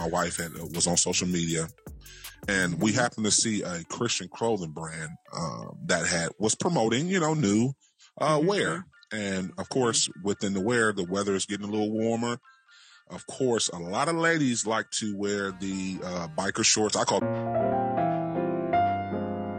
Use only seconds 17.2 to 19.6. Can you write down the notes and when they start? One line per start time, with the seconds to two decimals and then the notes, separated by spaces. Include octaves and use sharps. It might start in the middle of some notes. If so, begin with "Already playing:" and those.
17.21 A#2 C#5
17.46 F5
17.55 E5
17.60 G3 C4 F5
17.72 G5
17.97 E3 F5
18.35 G3 C4 F4
18.73 G2 F5
19.11 F3 G#3 C4